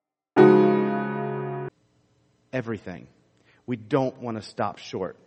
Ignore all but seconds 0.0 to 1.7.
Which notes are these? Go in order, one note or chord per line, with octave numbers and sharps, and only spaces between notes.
C#3 F3 G#3 D#4 F#4